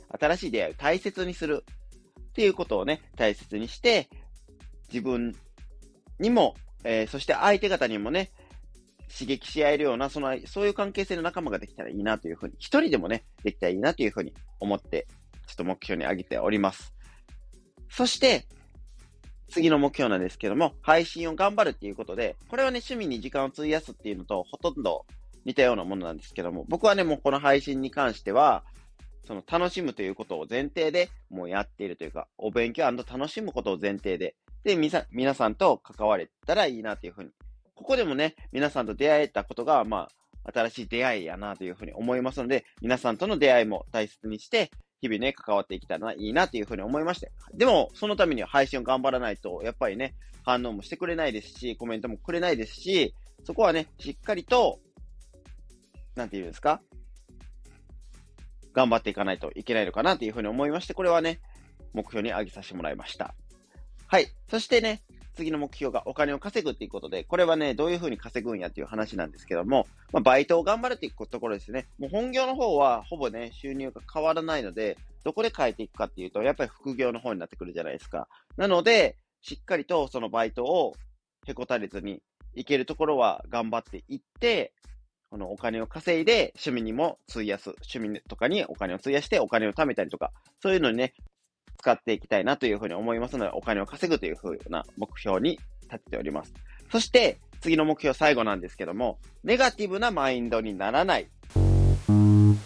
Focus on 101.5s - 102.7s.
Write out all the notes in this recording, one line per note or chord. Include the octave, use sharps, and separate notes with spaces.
F#1
G#2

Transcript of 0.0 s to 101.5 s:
新しい出会いを大切にするっていうことをね、大切にして、自分にもえー、そして相手方にもね、刺激し合えるような、その、そういう関係性の仲間ができたらいいなというふうに、一人でもね、できたらいいなというふうに思って、ちょっと目標に挙げております。そして、次の目標なんですけども、配信を頑張るっていうことで、これはね、趣味に時間を費やすっていうのと、ほとんど似たようなものなんですけども、僕はね、もうこの配信に関しては、その楽しむということを前提でもうやっているというか、お勉強楽しむことを前提でで、みさ、皆さんと関われたらいいなというふうに。ここでもね、皆さんと出会えたことが、まあ、新しい出会いやなというふうに思いますので、皆さんとの出会いも大切にして、日々ね、関わっていけたらいいなというふうに思いまして。でも、そのためには配信を頑張らないと、やっぱりね、反応もしてくれないですし、コメントもくれないですし、そこはね、しっかりと、なんて言うんですか頑張っていかないといけないのかなというふうに思いまして、これはね、目標に挙げさせてもらいました。はい。そしてね、次の目標がお金を稼ぐっていうことで、これはね、どういうふうに稼ぐんやっていう話なんですけども、まあ、バイトを頑張るっていうところですね。もう本業の方はほぼね、収入が変わらないので、どこで変えていくかっていうと、やっぱり副業の方になってくるじゃないですか。なので、しっかりとそのバイトをへこたれずに、いけるところは頑張っていって、このお金を稼いで趣味にも費やす、趣味とかにお金を費やしてお金を貯めたりとか、そういうのにね、使っていきたいなというふうに思いますので、お金を稼ぐというふうな目標に立てております。そして、次の目標最後なんですけども、ネガティブなマインドにならないっ